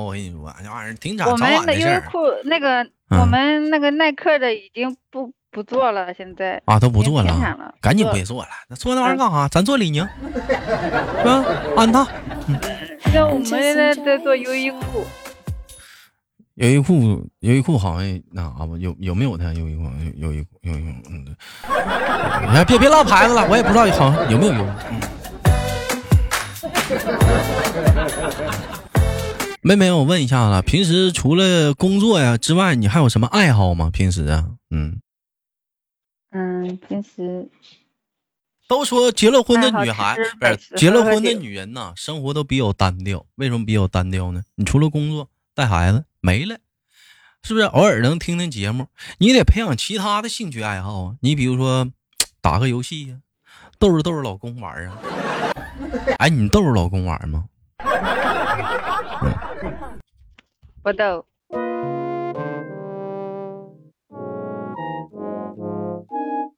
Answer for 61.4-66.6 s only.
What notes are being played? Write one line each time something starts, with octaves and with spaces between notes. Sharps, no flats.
A#3 F4 B4 D#5
C#3
D3 D#3 C5
G3
G#2 B2 F#3 G#3 A3 C#4
D#2 D#3 E3 C5 G#5 A#5
F#1 G#2 G#3
G#2 F3
C4 D4 D#4 A#4 G#5